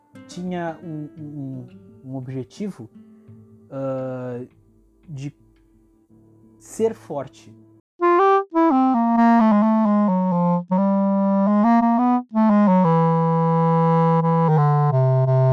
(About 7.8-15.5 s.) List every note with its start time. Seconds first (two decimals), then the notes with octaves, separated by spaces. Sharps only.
8.02 F4
8.19 G4
8.54 E4
8.71 C4
8.94 A#3
9.17 A#3
9.40 A3
9.52 G#3
9.63 A3
9.86 G#3
10.08 F#3
10.32 F3
10.71 F#3
10.78 G3
11.47 G#3
11.64 A#3
11.81 A#3
11.98 B3
12.34 A3
12.50 G#3
12.68 F#3
12.85 E3
14.22 E3
14.49 D#3
14.58 D3
14.92 C3
15.26 C3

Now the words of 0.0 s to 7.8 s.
tinha um, um, um objetivo uh, de ser forte,